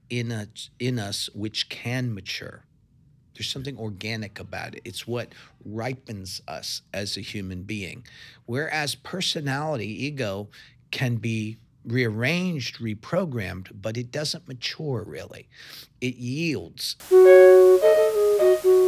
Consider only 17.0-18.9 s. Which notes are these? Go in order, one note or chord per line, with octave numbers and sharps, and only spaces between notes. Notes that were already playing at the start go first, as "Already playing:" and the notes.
F#4
C#5
A4 D#5
A4
A4
G#4
F#4 D#5
F#4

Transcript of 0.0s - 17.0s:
in us, in us which can mature. There's something organic about it. It's what ripens us as a human being. Whereas personality, ego, can be rearranged, reprogrammed, but it doesn't mature really. It yields